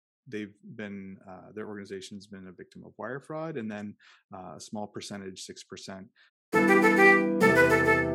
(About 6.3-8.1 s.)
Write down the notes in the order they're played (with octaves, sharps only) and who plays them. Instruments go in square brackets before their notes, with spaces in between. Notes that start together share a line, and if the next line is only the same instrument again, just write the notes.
[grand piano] G2 E3 B3 [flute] A4
[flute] G4
A4
G4
[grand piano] E2 C3 E3 [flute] A4
[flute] B4
A4
A4